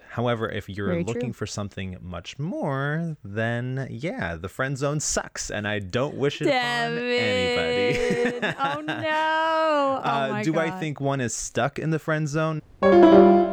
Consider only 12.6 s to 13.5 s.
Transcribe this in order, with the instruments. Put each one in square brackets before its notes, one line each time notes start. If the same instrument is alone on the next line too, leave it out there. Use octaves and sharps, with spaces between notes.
[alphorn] G3 [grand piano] C#5
[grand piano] F4
E4
[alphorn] G3 [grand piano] F4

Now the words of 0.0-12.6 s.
However, if you're Very true. looking for something much more, then yeah, the friend zone sucks, and I don't wish it on anybody. Oh no. Oh Uh, do I think one is stuck in the friend zone?